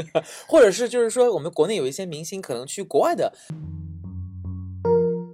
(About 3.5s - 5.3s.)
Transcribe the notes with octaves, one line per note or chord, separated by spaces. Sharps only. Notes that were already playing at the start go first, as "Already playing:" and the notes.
Already playing: D#3
F2
F#2
F#2
F3 A#4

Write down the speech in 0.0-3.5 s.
或者是就是说我们国内有一些明星可能去国外的